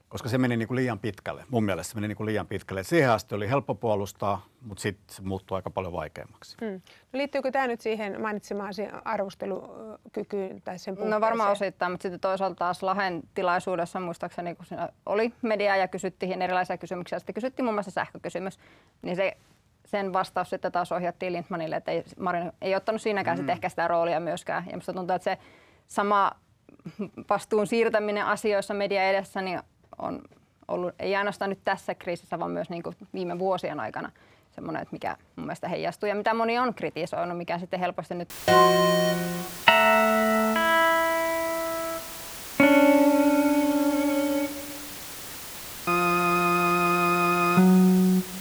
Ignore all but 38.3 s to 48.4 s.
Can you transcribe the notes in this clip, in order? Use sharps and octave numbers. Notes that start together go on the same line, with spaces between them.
F3 F#4 D#5 F#5
A3 E5 F#5 A#5
E4
C#4 D4
F3 D#6
F#3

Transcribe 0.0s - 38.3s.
Koska se meni niin kuin liian pitkälle. Mun mielestä se meni niin kuin liian pitkälle. Et siihen asti oli helppo puolustaa, mutta sitten se muuttui aika paljon vaikeammaksi. Hmm. No liittyykö tämä nyt siihen mainitsemaasi arvostelukykyyn tai sen No varmaan osittain, mutta sitten toisaalta taas Lahen tilaisuudessa muistaakseni, kun siinä oli media ja kysyttiin erilaisia kysymyksiä, sitten kysyttiin muun muassa sähkökysymys, niin se sen vastaus sitten taas ohjattiin Lindmanille, että ei, Marin ei ottanut siinäkään mm. sitten ehkä sitä roolia myöskään. Ja minusta tuntuu, että se sama vastuun siirtäminen asioissa media edessä niin on ollut, ei ainoastaan nyt tässä kriisissä, vaan myös niin kuin viime vuosien aikana semmoinen, että mikä mun mielestä heijastuu ja mitä moni on kritisoinut, mikä sitten helposti nyt